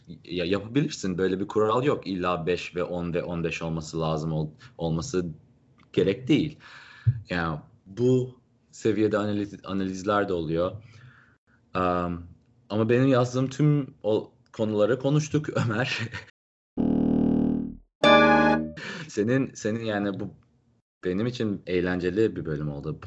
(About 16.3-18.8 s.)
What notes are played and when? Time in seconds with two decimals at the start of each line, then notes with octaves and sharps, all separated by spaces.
16.77 D#1
18.04 D#2 G#3 D4 D5 G#5